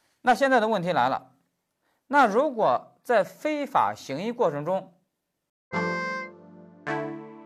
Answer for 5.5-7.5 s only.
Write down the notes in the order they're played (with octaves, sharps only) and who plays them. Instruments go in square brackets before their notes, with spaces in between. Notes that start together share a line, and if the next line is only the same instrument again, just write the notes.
[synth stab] G2 F3 A3 D4 [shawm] C5
[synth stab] D3 A3 E4